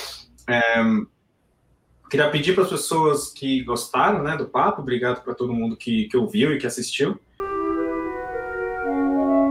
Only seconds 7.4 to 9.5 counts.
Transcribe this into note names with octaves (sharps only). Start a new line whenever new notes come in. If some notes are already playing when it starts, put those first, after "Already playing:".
Already playing: G4
E4
B4
F#4
A#4
F#4
C#4 F5
C#4 D#5
E5